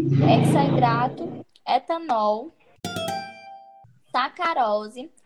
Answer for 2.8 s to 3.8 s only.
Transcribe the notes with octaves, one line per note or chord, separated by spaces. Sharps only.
F5
E5
G5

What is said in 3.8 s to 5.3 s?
sacarose,